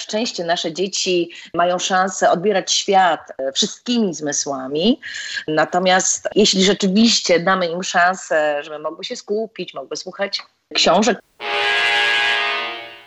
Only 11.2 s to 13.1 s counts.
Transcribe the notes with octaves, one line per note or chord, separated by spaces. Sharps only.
E2 A#2 G#4